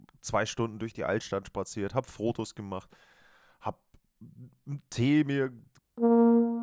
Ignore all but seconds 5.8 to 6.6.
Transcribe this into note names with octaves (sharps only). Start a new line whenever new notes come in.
A#3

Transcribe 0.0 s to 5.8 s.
zwei Stunden durch die Altstadt spaziert, habe Fotos gemacht, habe Tee mir